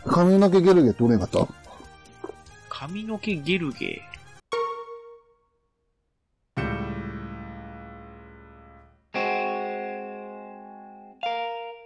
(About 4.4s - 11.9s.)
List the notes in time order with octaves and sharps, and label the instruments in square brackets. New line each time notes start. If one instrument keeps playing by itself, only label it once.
[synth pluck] A#4 C#6
[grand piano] C#2 A2 G3 G6 C#7 E7
[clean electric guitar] G#3 C4 F#4
A#4 F5